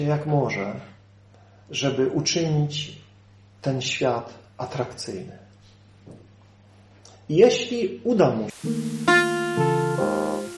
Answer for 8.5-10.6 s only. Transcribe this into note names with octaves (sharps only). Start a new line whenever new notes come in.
D#3 A3 A#3
F4
C#3 E3 A4
D#2 G#3 G4 C5